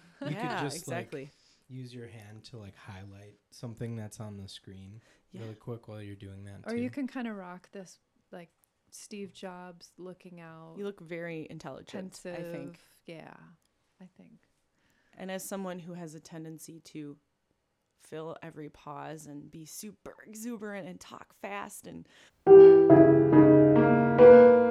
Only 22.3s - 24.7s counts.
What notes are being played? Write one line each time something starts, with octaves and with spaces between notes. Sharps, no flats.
E3 G4
C#3 E4
C#3 D#4
A#3
A#3 B4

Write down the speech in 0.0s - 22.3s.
You could yeah, just, like, exactly. Use your hand to like highlight something that's on the screen Yeah. really quick while you're doing that. Or too. you can kind of rock this, like Steve Jobs looking out, You look very intelligent, pensive. I think. Yeah, I think. And as someone who has a tendency to fill every pause and be super exuberant and talk fast and